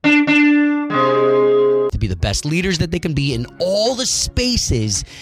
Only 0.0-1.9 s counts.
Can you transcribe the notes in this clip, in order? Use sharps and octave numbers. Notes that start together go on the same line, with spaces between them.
D4
D4
C3 G#3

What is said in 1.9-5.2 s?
to be the best leaders that they can be in all the spaces